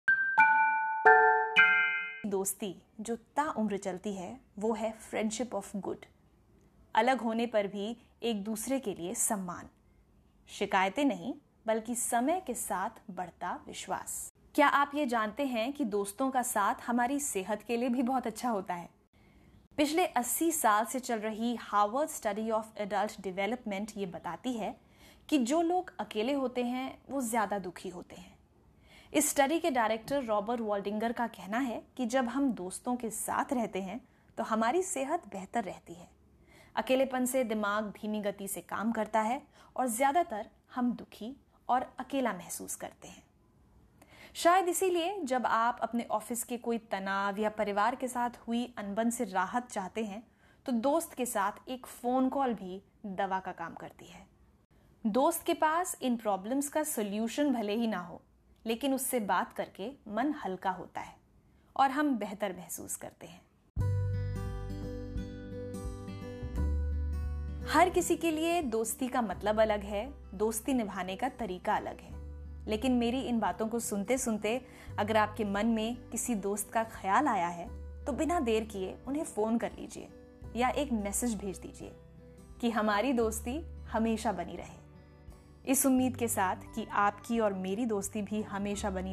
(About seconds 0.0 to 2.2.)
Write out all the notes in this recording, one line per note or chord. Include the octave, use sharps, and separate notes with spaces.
G6
A5 F#6 D7
A4 F#5 A5 F6 G6 A6
F6 G6 C7 D7 D#7 F#7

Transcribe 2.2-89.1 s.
दोस्ती जो ता उम्र चलती है, वो है फ्रेंडशिप ऑफ़ गुड अलग होने पर भी एक दूसरे के लिए सम्मान। शिकायतें नहीं, बल्कि समय के साथ बढ़ता विश्वास। क्या आप ये जानते हैं कि दोस्तों का साथ हमारी सेहत के लिए भी बहुत अच्छा होता है? पिछले 80 साल से चल रही Harvard study of adult development ये बताती है कि जो लोग अकेले होते हैं, वो ज़्यादा दुखी होते हैं। इस स्टडी के डायरेक्टर रॉबर्ट वॉल्डिंगर का कहना है कि जब हम दोस्तों के साथ रहते हैं तो हमारी सेहत बेहतर रहती है। अकेलेपन से दिमाग धीमी गति से काम करता है और ज़्यादातर हम दुखी और अकेला महसूस करते हैं। शायद इसीलिए जब आप अपने ऑफ़िस के कोई तनाव या परिवार के साथ हुई अनबन से राहत चाहते हैं तो दोस्त के साथ एक फ़ोन कॉल भी दवा का काम करती है। दोस्त के पास इन प्रॉब्लम्स का सोल्यूशन भले ही ना हो लेकिन उससे बात करके मन हल्का होता है और हम बेहतर महसूस करते हैं। हर किसी के लिए दोस्ती का मतलब अलग है, दोस्ती निभाने का तरीका अलग है। लेकिन मेरी इन बातों को सुनते सुनते अगर आपके मन में किसी दोस्त का ख्याल आया है तो बिना देर किए उन्हें फ़ोन कर लीजिए या एक मैसेज भेज दीजिए कि हमारी दोस्ती हमेशा बनी रहे। इस उम्मीद के साथ कि आपकी और मेरी दोस्ती भी हमेशा बनी